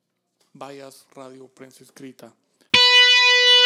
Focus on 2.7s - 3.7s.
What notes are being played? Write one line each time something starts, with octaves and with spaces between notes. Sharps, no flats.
B4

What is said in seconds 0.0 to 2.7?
vallas, radio, prensa escrita